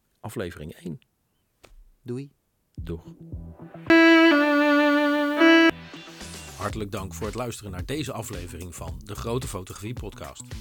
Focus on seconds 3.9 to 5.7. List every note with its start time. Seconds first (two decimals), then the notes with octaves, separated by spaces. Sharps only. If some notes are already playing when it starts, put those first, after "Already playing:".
Already playing: E4
4.31 D4
5.38 E4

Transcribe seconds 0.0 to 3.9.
aflevering 1. Doei. Doeg.